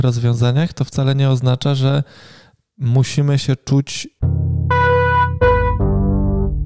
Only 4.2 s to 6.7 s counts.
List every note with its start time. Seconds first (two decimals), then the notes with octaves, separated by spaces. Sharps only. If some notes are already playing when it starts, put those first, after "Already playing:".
4.22 F2 B2 D#3
4.70 B4
5.41 G#1 E2 G#2 B4
5.79 D1 G#1 G2 D3